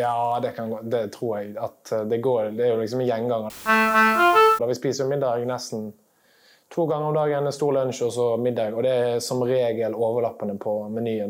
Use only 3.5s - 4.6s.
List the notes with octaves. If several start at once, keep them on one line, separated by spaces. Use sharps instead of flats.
A3
A3
F4
A4